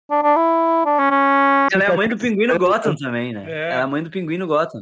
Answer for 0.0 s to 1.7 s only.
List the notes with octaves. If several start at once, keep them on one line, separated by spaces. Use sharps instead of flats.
D4
D4
E4
D4
C#4
C#4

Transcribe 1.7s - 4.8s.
ela é a mãe do pinguim no Gotham também, né? É. Ela é a mãe do pinguim no Gotham.